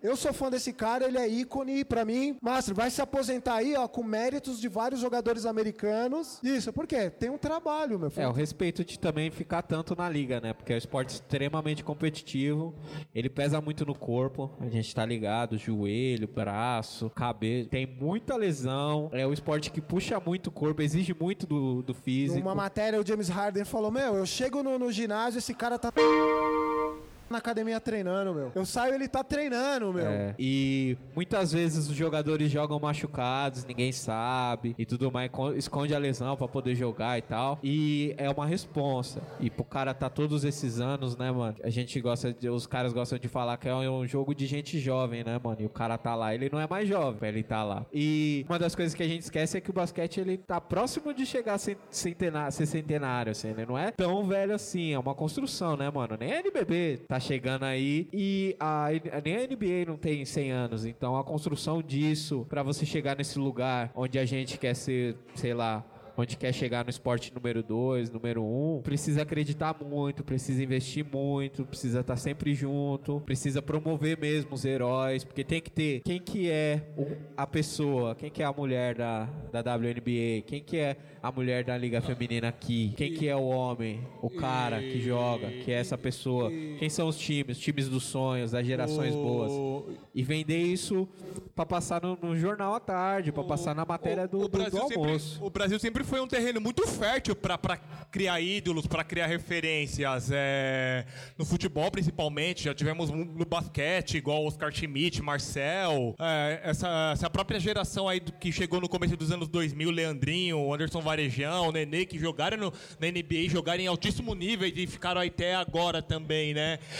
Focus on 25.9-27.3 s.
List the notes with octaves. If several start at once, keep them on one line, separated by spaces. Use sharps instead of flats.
D#4 A#4 C6 D6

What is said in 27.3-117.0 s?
na academia treinando, meu. Eu saio, ele tá treinando, meu. É, e muitas vezes os jogadores jogam machucados, ninguém sabe e tudo mais, co- esconde a lesão pra poder jogar e tal. E é uma responsa. E pro cara tá todos esses anos, né, mano? A gente gosta de, os caras gostam de falar que é um jogo de gente jovem, né, mano? E o cara tá lá, ele não é mais jovem, ele tá lá. E uma das coisas que a gente esquece é que o basquete ele tá próximo de chegar a cen- centenário, ser centenário, assim, ele não é tão velho assim, é uma construção, né, mano? Nem a NBB tá chegando aí e a, nem a NBA não tem 100 anos, então a construção disso pra você chegar nesse lugar onde a gente quer ser, sei lá, onde quer chegar no esporte número 2, número 1, um, precisa acreditar muito, precisa investir muito, precisa estar sempre junto, precisa promover mesmo os heróis, porque tem que ter quem que é o- a pessoa, quem que é a mulher da, da WNBA, quem que é a mulher da Liga Feminina aqui, quem que é o homem, o cara que joga, que é essa pessoa, quem são os times, os times dos sonhos, das gerações boas. E vender isso pra passar no, no jornal à tarde, pra passar na matéria do, do- do sempre, almoço. o Brasil sempre foi um terreno muito fértil pra criar ídolos, pra criar referências. é, no futebol, principalmente, já tivemos no basquete, igual Oscar Schmidt, Marcel. é, essa, essa própria geração aí que chegou no começo dos anos 2000, Leandrinho, Anderson Varejão, Nenê, que jogaram no- na NBA, jogaram em altíssimo nível e ficaram até agora também, né?